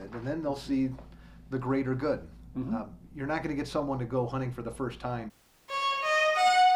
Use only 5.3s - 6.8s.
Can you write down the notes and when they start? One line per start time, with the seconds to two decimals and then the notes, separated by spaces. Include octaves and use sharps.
5.70 C#5
6.03 D#5
6.36 F#5